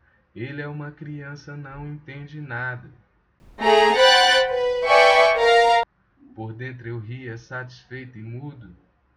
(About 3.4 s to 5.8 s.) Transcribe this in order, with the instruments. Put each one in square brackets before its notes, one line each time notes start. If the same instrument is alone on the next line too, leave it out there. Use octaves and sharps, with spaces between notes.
[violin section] A3 G#4 A#5
C5 F#5 G5 B5 F#6 A6
B4
B4 D5 E5 G5 G#5 C#6
A#4 F5 A#5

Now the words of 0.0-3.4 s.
Ele é uma criança, não entende nada.